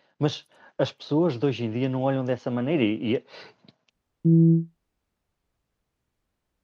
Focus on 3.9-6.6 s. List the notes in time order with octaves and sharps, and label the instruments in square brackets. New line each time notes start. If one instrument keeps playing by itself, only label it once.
[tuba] E3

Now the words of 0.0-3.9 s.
Mas as pessoas de hoje em dia não olham dessa maneira e, e